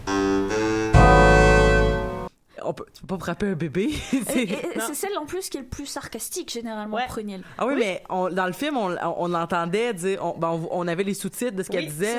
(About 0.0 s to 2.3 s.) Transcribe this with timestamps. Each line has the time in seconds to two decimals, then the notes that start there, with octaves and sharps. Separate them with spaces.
0.07 G2
0.49 A2
0.94 G#1 F3 F#3 A3 B3